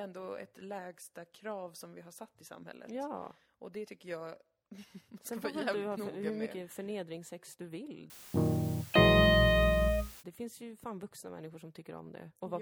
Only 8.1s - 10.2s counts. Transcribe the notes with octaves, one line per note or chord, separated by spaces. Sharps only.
F#2 A#2 D#3
A#1 E3 F#3 G#3 D#5 C6 D#6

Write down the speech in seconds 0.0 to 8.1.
ändå ett lägsta krav som vi har satt i samhället. Ja. Och det tycker jag Sen får väl du ha för, hur med. mycket förnedringssex du vill.